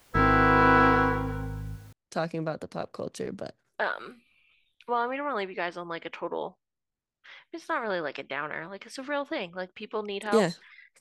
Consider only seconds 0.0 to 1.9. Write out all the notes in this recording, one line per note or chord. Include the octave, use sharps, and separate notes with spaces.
G#1 C4 E4 F#4 A#4 B4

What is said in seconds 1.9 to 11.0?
talking about the pop culture, but Um, well, I mean, I don't want to leave you guys on like a total, it's not really like a downer. Like it's a real thing. Like people need help. yeah.